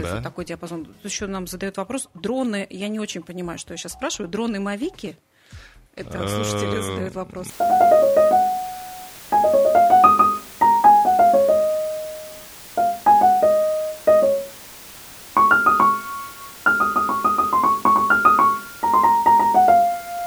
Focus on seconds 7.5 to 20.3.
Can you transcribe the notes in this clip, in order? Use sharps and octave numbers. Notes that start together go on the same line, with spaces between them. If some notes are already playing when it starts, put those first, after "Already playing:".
F5
F#5
F5
D#5
C#5
D#5
F#5
G#5
D#5
C#5
D#5
F5
F#5
D#6
D#6
A#5
G#5
F#5
F5
C#5
D#5
F5
G#5
F#5
D#5
D#5
C#5
C#6
F6
D#6
C#6
F6
D#6
D#6
C#6
D#6
D#6
C6
C#6
C#6
C#6
F6
D#6
C#6
A#5
C6
A#5
A#5
A#5
F#5
F5